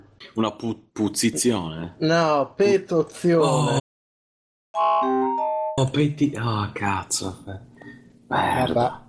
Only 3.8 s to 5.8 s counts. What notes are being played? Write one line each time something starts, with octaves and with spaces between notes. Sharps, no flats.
E5 G#5 C6 C#6
C4 G4 G5
A#5
D#5 A5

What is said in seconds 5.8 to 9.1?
Oh, petti... Ah, cazzo. Merda.